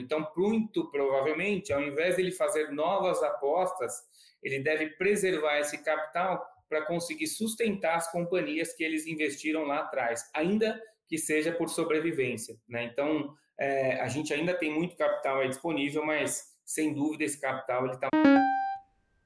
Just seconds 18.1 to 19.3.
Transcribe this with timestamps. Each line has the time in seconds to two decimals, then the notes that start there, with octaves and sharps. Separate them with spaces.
18.13 D#4
18.24 C#4
18.36 G5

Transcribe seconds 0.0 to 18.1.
Então, muito provavelmente, ao invés de ele fazer novas apostas, ele deve preservar esse capital para conseguir sustentar as companhias que eles investiram lá atrás, ainda que seja por sobrevivência. Né? Então, é, a gente ainda tem muito capital disponível, mas sem dúvida esse capital está